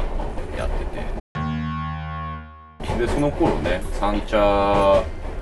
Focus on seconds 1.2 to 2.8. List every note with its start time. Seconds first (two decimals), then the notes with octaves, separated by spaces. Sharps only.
1.35 D#2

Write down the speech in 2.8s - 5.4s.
でその頃ね三茶